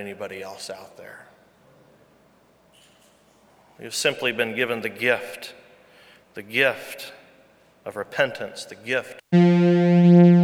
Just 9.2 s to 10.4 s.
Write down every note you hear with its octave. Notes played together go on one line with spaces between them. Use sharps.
F3
F3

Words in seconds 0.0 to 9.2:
anybody else out there. We've simply been given the gift, the gift of repentance, the gift